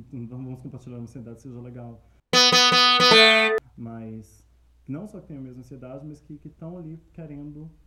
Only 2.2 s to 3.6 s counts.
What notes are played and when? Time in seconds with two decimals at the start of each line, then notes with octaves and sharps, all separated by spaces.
2.33 B3
2.52 B3
2.72 B3
3.00 B3
3.11 A3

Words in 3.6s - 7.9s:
mas não só que tem a mesma ansiedade, mas que estão ali querendo